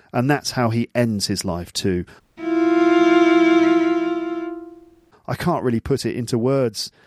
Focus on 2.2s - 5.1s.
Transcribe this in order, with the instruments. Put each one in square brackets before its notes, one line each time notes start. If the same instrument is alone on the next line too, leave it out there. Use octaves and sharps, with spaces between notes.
[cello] E4 F4